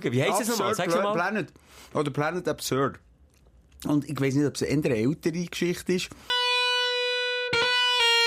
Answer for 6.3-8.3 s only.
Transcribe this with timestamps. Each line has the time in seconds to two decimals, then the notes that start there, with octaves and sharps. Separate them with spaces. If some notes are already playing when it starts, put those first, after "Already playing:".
Already playing: B4
7.53 A#4
7.62 B4
8.00 A#4